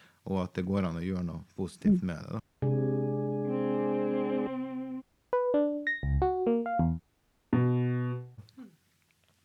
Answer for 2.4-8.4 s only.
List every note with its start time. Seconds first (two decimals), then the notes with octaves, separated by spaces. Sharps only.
2.62 C3 G#3 D4 G#4
3.48 C4
5.33 B4
5.54 D4
5.87 A#6
6.03 C#2
6.22 F#4
6.47 A#3
6.66 F5
6.79 E2
7.53 B2